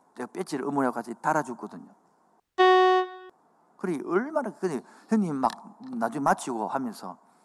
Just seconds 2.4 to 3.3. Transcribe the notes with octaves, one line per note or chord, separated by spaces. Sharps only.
F#4